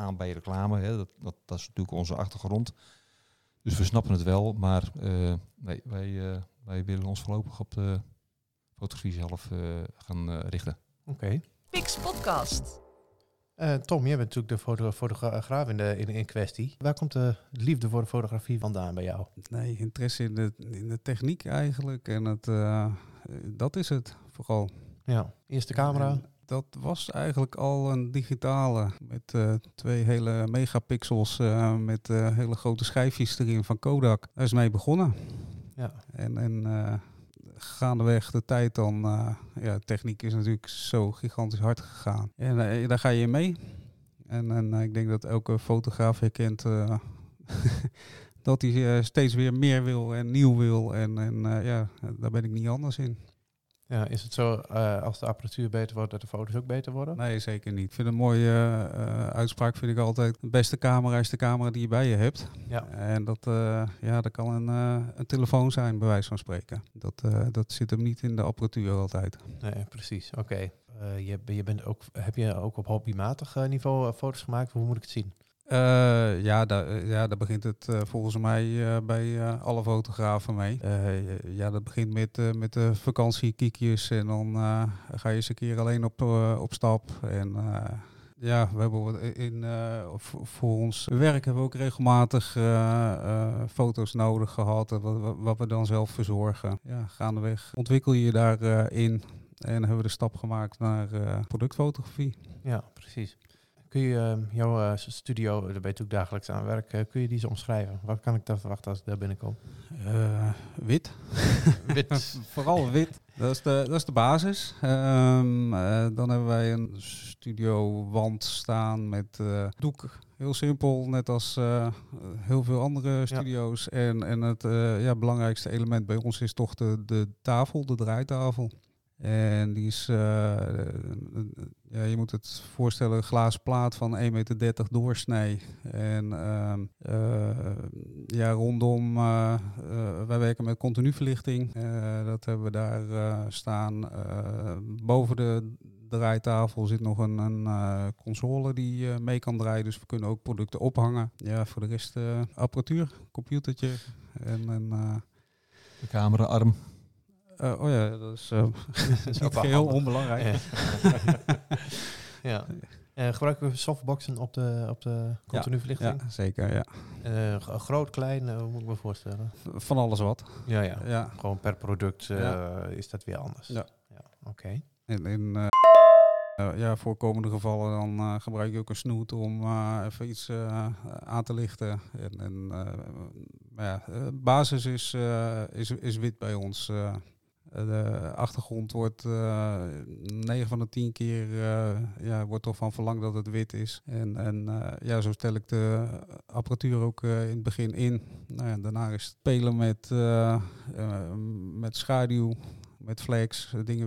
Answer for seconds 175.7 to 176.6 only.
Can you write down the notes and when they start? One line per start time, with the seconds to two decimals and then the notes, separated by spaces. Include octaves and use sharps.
175.73 C6
175.84 E5
175.95 D#5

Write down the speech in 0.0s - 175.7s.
aan bij reclame. Hè. Dat, dat, dat is natuurlijk onze achtergrond. Dus we snappen het wel. Maar eh, nee, wij, eh, wij willen ons voorlopig op de fotografie zelf eh, gaan richten. Oké. Pix Podcast. Eh, Tom, jij bent natuurlijk de foto fotograaf in, de, in, in kwestie. Waar komt de liefde voor de fotografie vandaan bij jou? Nee, interesse in de, in de techniek eigenlijk. En het, dat is het vooral. Ja, eerste camera. En dat was eigenlijk al een digitale met eh, twee hele megapixels eh, met eh, hele grote schijfjes erin van Kodak. Daar is mee begonnen. Ja. En, en gaandeweg de tijd dan, ja, techniek is natuurlijk zo gigantisch hard gegaan. En daar ga je in mee. En, en ik denk dat elke fotograaf herkent dat hij steeds weer meer wil en nieuw wil. En, en ja, daar ben ik niet anders in. Ja, is het zo eh, als de apparatuur beter wordt, dat de foto's ook beter worden? Nee, zeker niet. Ik vind een mooie eh, uitspraak vind ik altijd. De beste camera is de camera die je bij je hebt. Ja. En dat, eh, ja, dat kan een, een telefoon zijn, bij wijze van spreken. Dat, dat zit hem niet in de apparatuur altijd. Nee, precies. Oké. Je, je bent ook, heb je ook op hobbymatig niveau foto's gemaakt? Hoe moet ik het zien? Eh, ja, daar, eh, ja, daar begint het eh, volgens mij bij alle fotografen mee. Ja, dat begint met, met de vakantiekiekjes en dan ga je eens een keer alleen op, op stap. En ja, we hebben in, voor- ons werk hebben we ook regelmatig foto's nodig gehad, eh, wat, wat- we dan zelf verzorgen. Ja, gaandeweg ontwikkel je je daarin in en hebben we de stap gemaakt naar productfotografie. Ja, precies. Kun je eh, jouw eh, studio, daar ben je natuurlijk dagelijks aan werk, eh, kun je die eens omschrijven? Wat kan ik daar verwachten als ik daar binnenkom? Eh, wit. Wit. Vooral wit. Dat is de, dat is de basis. Ehm, eh, dan hebben wij een studiowand staan met eh, doek. Heel simpel, net als eh, heel veel andere studio's. En, en het eh, ja, belangrijkste element bij ons is toch de, de tafel, de draaitafel. En die is, eh, ja, je moet het voorstellen, een glazen plaat van 1,30 meter doorsnee. En ehm, eh, ja, rondom, eh, eh, wij werken met continu verlichting. Eh, dat hebben we daar eh, staan. Eh, boven de draaitafel zit nog een, een eh, console die eh, mee kan draaien. Dus we kunnen ook producten ophangen. Ja, voor de rest eh, apparatuur, computertje en een... eh, De cameraarm. Eh, oh ja, dat is, is ook wel heel onbelangrijk. ja. Eh, gebruiken we softboxen op de, op de continu verlichting? Ja, zeker. Ja. Eh, groot, klein, hoe moet ik me voorstellen? Van alles wat. Ja, ja. Ja. Gewoon per product Ja. is dat weer anders. Ja. ja. Oké. En in